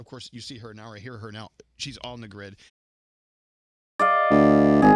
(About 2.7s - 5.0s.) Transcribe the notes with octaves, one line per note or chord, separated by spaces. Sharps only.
D5 D#5 F5
D2
G#1 G#4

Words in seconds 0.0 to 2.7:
Of course, you see her now or hear her now. She's on the grid.